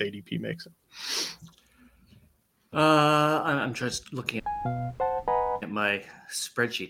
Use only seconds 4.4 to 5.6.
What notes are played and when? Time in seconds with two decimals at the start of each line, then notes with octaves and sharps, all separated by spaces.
4.46 G#5
4.65 B2 F5
5.00 C5 F#5 A5
5.28 B4 D#5 F#5 G#5 A#5 B5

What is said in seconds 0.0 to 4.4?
adp makes him uh, I'm just looking